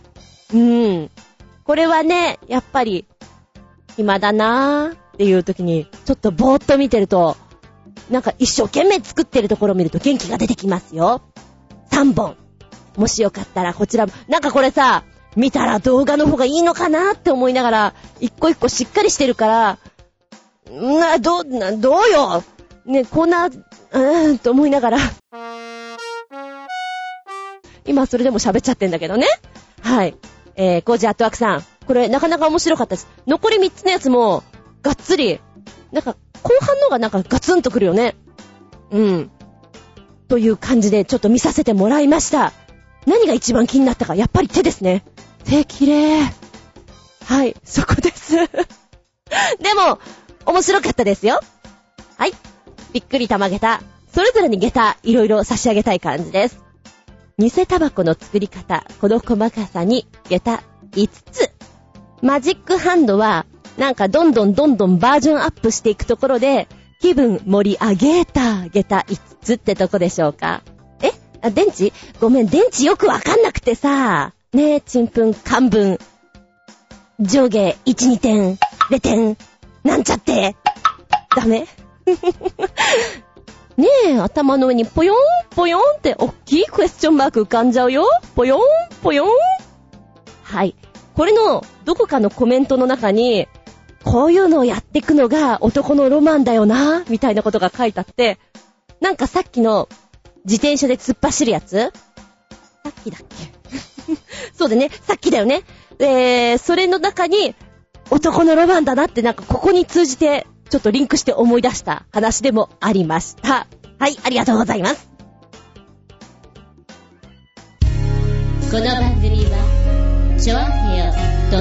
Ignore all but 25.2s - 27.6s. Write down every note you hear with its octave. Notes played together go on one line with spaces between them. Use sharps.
A#3
A#4
C#4
F#5
G4